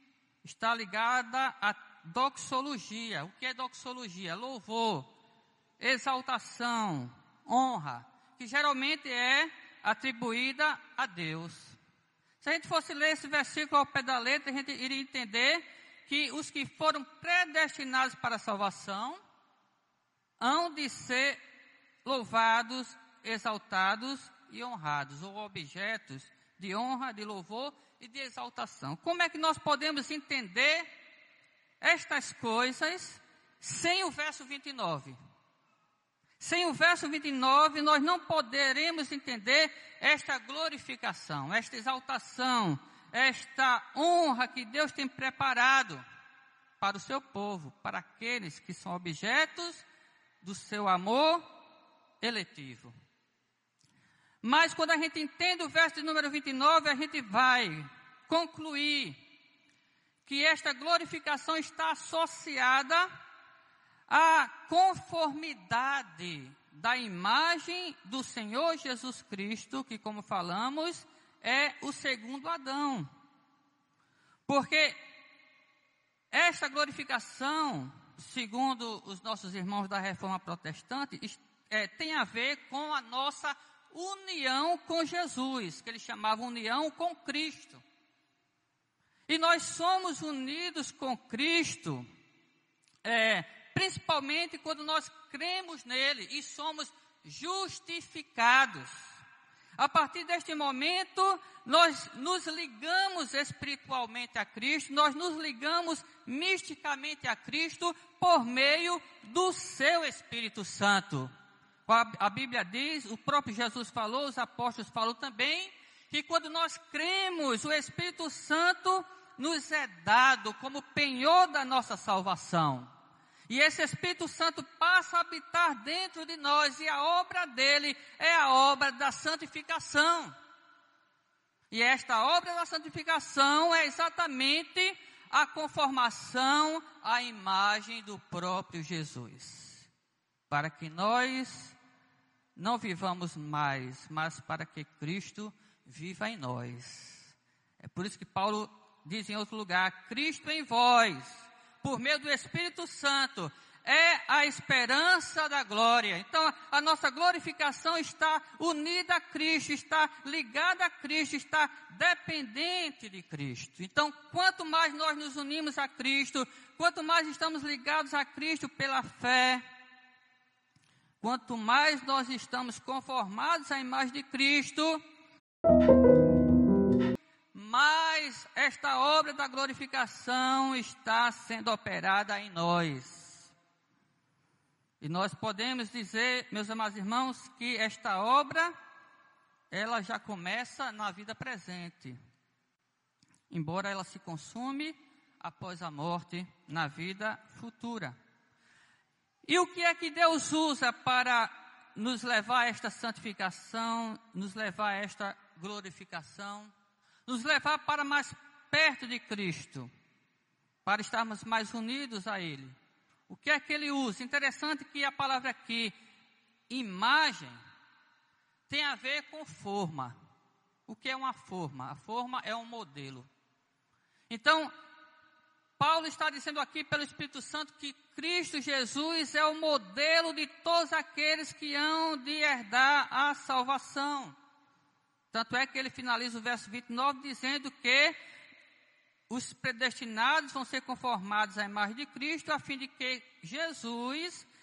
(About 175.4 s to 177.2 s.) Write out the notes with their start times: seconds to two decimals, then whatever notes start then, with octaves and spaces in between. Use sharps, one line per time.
175.64 E5
175.68 E2 D#5
175.88 E2 C5
176.04 B4
176.08 D#3 C5
176.28 E2
176.48 E2
176.68 G3
176.88 B2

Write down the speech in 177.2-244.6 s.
mais esta obra da glorificação está sendo operada em nós. E nós podemos dizer, meus amados irmãos, que esta obra, ela já começa na vida presente. Embora ela se consume após a morte na vida futura. E o que é que Deus usa para nos levar a esta santificação, nos levar a esta glorificação, nos levar para mais perto de Cristo, para estarmos mais unidos a Ele? O que é que ele usa? Interessante que a palavra aqui, imagem, tem a ver com forma. O que é uma forma? A forma é um modelo. Então, Paulo está dizendo aqui pelo Espírito Santo que Cristo Jesus é o modelo de todos aqueles que hão de herdar a salvação. Tanto é que ele finaliza o verso 29 dizendo que os predestinados vão ser conformados à imagem de Cristo, a fim de que Jesus